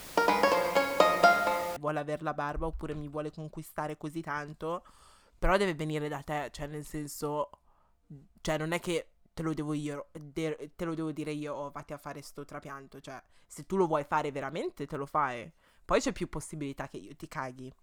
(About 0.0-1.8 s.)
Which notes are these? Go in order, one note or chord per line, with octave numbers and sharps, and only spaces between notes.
A#4
G#3 B4
C#5
F3 C5
C#4 C#5
F3 D#5
G#3 F5
F3